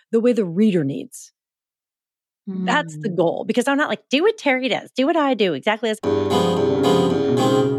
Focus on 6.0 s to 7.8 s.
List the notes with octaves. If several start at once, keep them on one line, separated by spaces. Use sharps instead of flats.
E2 G2
C3 F3 G#3 B3
E2 C3
D3
C#3
C3 F3 G#3 B3
E2 C#3
B2
C3 D#3 G#3 C4
C#3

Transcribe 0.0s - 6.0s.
the way the reader needs. Mm. That's the hmm. goal because I'm not like, do what Terri does, do what I do, exactly as